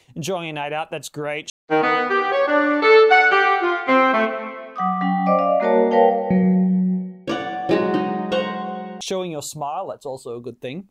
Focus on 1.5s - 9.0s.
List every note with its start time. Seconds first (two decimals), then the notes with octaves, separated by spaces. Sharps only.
1.70 D#3
1.82 B3
2.09 G4
2.31 C#5
2.47 D4
2.82 A4
3.10 F#5
3.30 G4
3.60 F4
3.87 C4
4.12 A3
4.76 F#3 F#5 D6 D#6
5.01 F#3 C#4 G5
5.26 C5 D5 D#5 D6
5.39 D5 D#5 F5
5.60 G3 A#3 F#4 A#4 C#5 A5
5.91 A#4 B4 C#5 F5 G5 A5
6.30 F#3
7.27 C#5 D5 F#5
7.69 F#3 G#3 F#4
7.94 D#4
8.32 C5 F#5 A#5 C#6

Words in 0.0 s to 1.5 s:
Enjoying a night out, that's great.